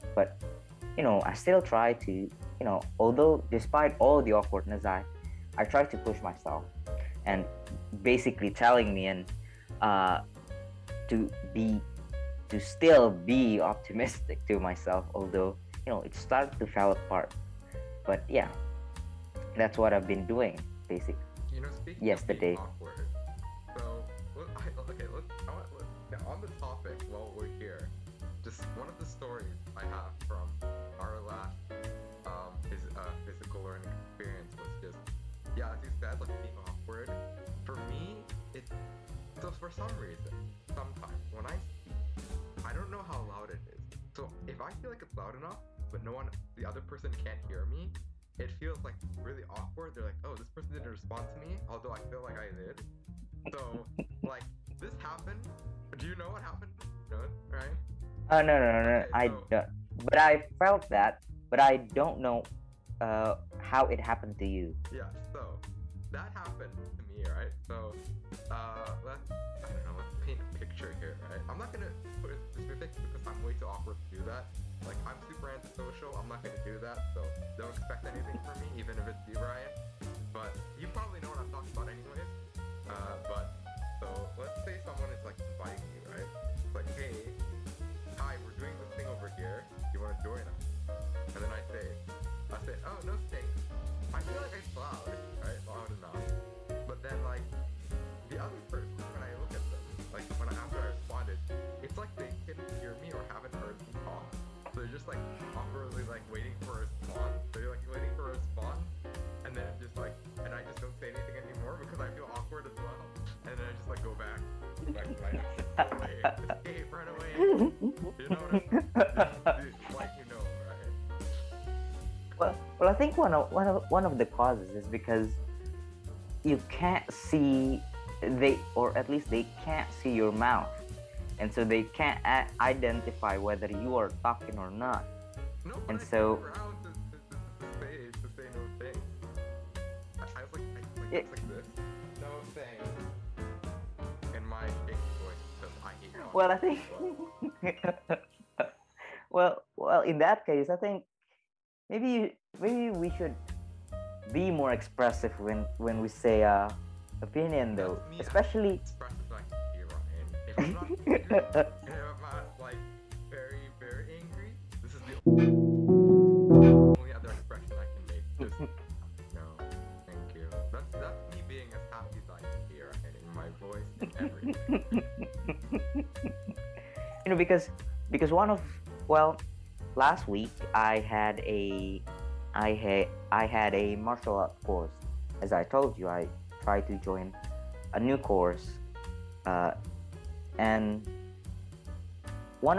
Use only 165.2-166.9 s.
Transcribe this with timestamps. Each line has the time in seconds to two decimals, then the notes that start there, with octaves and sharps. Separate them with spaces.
165.26 A#2 E3
165.88 F#3
166.09 F#3
166.50 E2 B2 E3